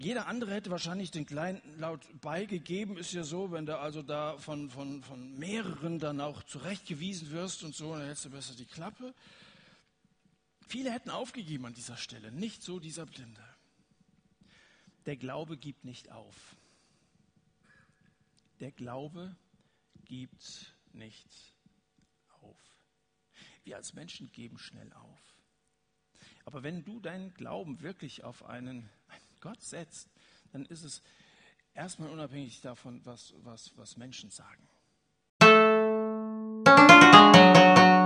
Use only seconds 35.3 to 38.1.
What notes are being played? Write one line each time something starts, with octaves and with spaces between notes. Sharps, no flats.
A3 A4
C#4
D4
F4
F#4
G#3 G#4
F#3 F#4
F#3 F#4
F#3 F#4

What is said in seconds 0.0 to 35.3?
jeder andere hätte wahrscheinlich den kleinen laut beigegeben. Ist ja so, wenn du also da von, von, von mehreren dann auch zurechtgewiesen wirst und so, dann hältst du besser die Klappe. Viele hätten aufgegeben an dieser Stelle, nicht so dieser Blinde. Der Glaube gibt nicht auf. Der Glaube gibt nicht auf. Wir als Menschen geben schnell auf. Aber wenn du deinen Glauben wirklich auf einen, Gott setzt, dann ist es erstmal unabhängig davon, was, was, was Menschen sagen.